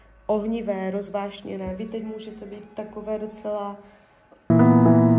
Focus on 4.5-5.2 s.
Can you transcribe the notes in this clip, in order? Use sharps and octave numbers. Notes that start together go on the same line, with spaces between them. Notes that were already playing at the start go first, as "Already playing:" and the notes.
Already playing: A#2 E3
B3
E3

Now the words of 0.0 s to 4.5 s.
ohnivé, rozvášněné. Vy teď můžete být takové docela